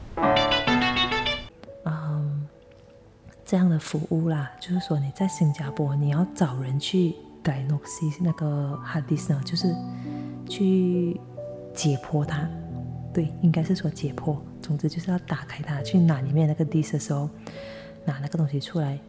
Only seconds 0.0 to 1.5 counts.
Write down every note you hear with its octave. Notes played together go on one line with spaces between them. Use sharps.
E3
A2 D3
D5
B4
B2 A4
F#4
F#4
A4
D5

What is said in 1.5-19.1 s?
：“嗯。” 这样的服务啦，就是说你在新加坡，你要找人去 diagnose 那个 hard disk 呢，就是 去解剖它。对，应该是说解剖。总之就是要打开它，去拿里面那个 disk 的时候，拿那个东西出来。